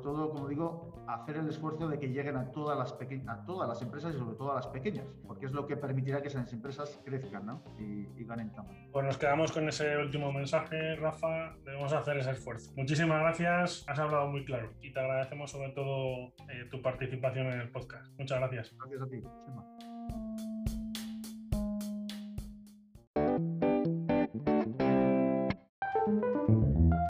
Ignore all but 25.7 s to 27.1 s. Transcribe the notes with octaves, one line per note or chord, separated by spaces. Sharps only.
G5
A4
G#3
B4
D4
A2
C#2
E2
F5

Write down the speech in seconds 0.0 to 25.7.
todo, como digo, hacer el esfuerzo de que lleguen a todas las a todas las empresas y sobre todo a las pequeñas, porque es lo que permitirá que esas empresas crezcan y, y ganen tamaño. Pues nos quedamos con ese último mensaje, Rafa. Debemos hacer ese esfuerzo. Muchísimas gracias, has hablado muy claro y te agradecemos sobre todo eh, tu participación en el podcast. Muchas gracias. Gracias a ti.